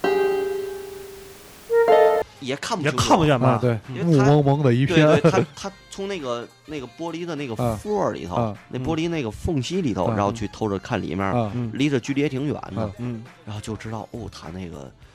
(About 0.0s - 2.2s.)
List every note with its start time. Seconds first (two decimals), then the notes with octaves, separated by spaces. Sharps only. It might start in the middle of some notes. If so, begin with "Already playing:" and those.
0.04 G4 G#4
1.70 A#4
1.88 A4 D#5 F5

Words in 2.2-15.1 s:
也看不也看不见吧？对，雾蒙蒙的一片。对，他他 从那个那个玻璃的那个 floor 里头，那玻璃那个缝隙里头，然后去偷着看里面，离着距离也挺远的。嗯，然后就知道哦，他那个